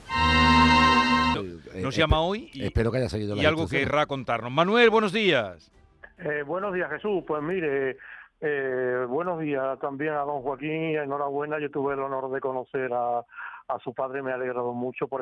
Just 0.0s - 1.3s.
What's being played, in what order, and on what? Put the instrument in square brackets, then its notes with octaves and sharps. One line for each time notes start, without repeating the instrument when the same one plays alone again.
[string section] D#2 B3 A#5 C6 E6 G6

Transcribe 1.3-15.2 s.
No- y, eh, nos espe- llama hoy y, espero que haya seguido y algo querrá contarnos. Manuel, buenos días. Eh, buenos días, Jesús. Pues mire, eh, buenos días también a don Joaquín y enhorabuena. Yo tuve el honor de conocer a, a su padre, me ha alegrado mucho por